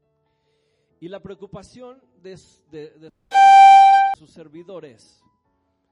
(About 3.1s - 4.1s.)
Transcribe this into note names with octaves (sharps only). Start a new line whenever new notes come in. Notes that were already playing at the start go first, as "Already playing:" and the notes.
G5